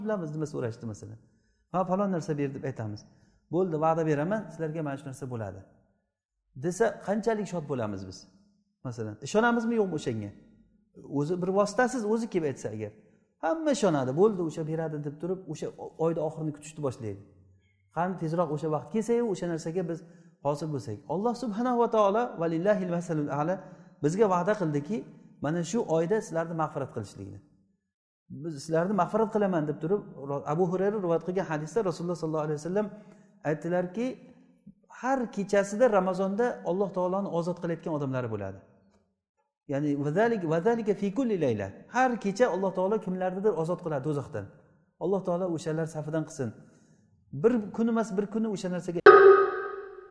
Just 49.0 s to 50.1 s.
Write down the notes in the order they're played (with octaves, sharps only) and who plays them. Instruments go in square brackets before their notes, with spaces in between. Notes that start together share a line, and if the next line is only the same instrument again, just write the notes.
[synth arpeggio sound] F#4 G4 D#6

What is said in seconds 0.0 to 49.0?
bilamiz nima so'rashdi masalan. Ha falon narsa ber deb aytamiz. Bo'ldi va'da beraman sizlarga mana shu narsa bo'ladi. desa qanchalik shod bo'lamiz biz? Masalan ishonamizmi yo'qmi o'shanga? O'zi bir vositasiz o'zi kelib aytsa agar hamma ishonadi bo'ldi o'sha beradi deb turib o'sha oyni oxirini kutishni boshlaydi. Qani tezroq o'sha vaqt kelsayu o'sha narsaga biz hosil bo'lsak. Alloh subhanahu va taolo valillahi masalul ala bizga va'da qildiki mana shu oyda sizlarni mag'firat qilishlikni. Biz sizlarni mag'firat qilaman deb turib abu hurayra rivoyat qilgan hadisda rasululloh sollallohu alayhi vasallam aytdilarki har kechasida ramazonda alloh taoloni ozod qilayotgan odamlari bo'ladi. Ya'ni fi kulli layla. Har kecha alloh taolo kimlarnidir ozod qiladi do'zaxdan. Alloh taolo o'shalar safidan qilsin. Bir kun emas bir kuni o'sha narsaga